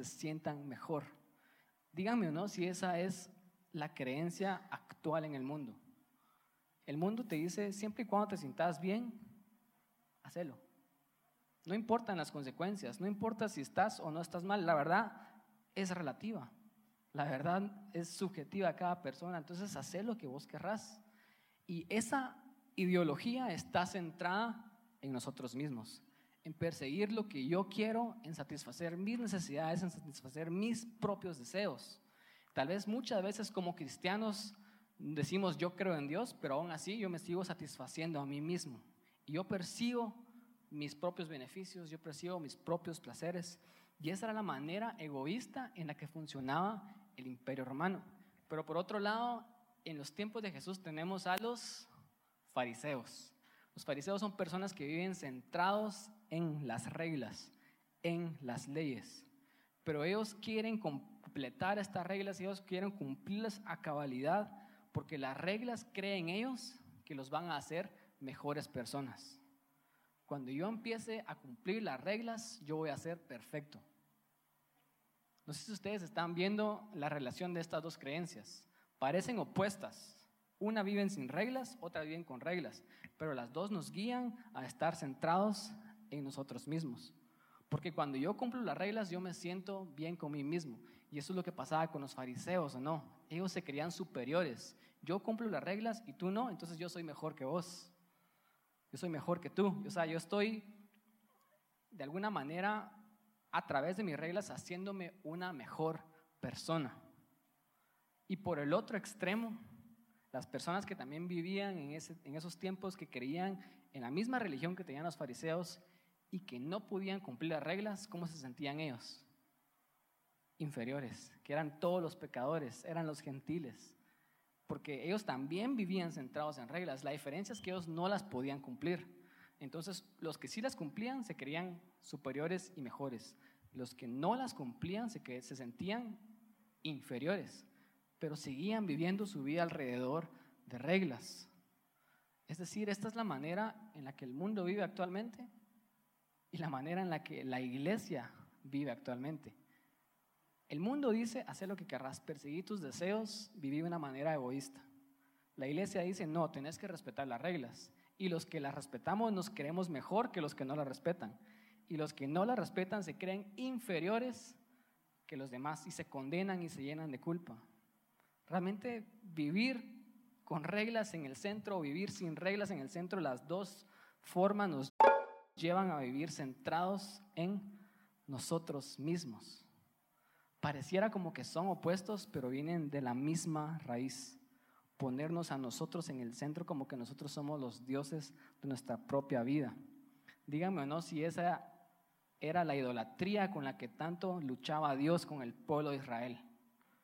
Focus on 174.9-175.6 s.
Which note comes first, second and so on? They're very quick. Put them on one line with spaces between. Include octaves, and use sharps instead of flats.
A5 C#5 A#4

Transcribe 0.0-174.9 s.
se sientan mejor. Díganme, ¿no? Si esa es la creencia actual en el mundo. El mundo te dice, siempre y cuando te sientas bien, hacelo. No importan las consecuencias, no importa si estás o no estás mal, la verdad es relativa. La verdad es subjetiva a cada persona, entonces haz lo que vos querrás. Y esa ideología está centrada en nosotros mismos, en perseguir lo que yo quiero, en satisfacer mis necesidades, en satisfacer mis propios deseos. Tal vez muchas veces como cristianos decimos yo creo en Dios, pero aún así yo me sigo satisfaciendo a mí mismo. Yo persigo mis propios beneficios, yo percibo mis propios placeres. Y esa era la manera egoísta en la que funcionaba el imperio romano. Pero por otro lado, en los tiempos de Jesús tenemos a los fariseos. Los fariseos son personas que viven centrados en las reglas, en las leyes. Pero ellos quieren completar estas reglas, ellos quieren cumplirlas a cabalidad, porque las reglas creen ellos que los van a hacer mejores personas. Cuando yo empiece a cumplir las reglas, yo voy a ser perfecto. No sé si ustedes están viendo la relación de estas dos creencias. Parecen opuestas. Una viven sin reglas, otra viven con reglas, pero las dos nos guían a estar centrados en nosotros mismos. Porque cuando yo cumplo las reglas, yo me siento bien con mí mismo. Y eso es lo que pasaba con los fariseos, ¿o no? Ellos se creían superiores. Yo cumplo las reglas y tú no, entonces yo soy mejor que vos yo soy mejor que tú. O sea, yo estoy de alguna manera a través de mis reglas haciéndome una mejor persona. Y por el otro extremo, las personas que también vivían en, en esos tiempos, que creían en la misma religión que tenían los fariseos y que no podían cumplir las reglas, ¿cómo se sentían ellos? Inferiores, que eran todos los pecadores, eran los gentiles porque ellos también vivían centrados en reglas. La diferencia es que ellos no las podían cumplir. Entonces, los que sí las cumplían se creían superiores y mejores. Los que no las cumplían se, se sentían inferiores, pero seguían viviendo su vida alrededor de reglas. Es decir, esta es la manera en la que el mundo vive actualmente y la manera en la que la iglesia vive actualmente. El mundo dice, hacer lo que querrás, perseguir tus deseos, vivir de una manera egoísta. La iglesia dice, no, tenés que respetar las reglas. Y los que las respetamos nos creemos mejor que los que no las respetan. Y los que no las respetan se creen inferiores que los demás y se condenan y se llenan de culpa. Realmente vivir con reglas en el centro o vivir sin reglas en el centro, las dos formas nos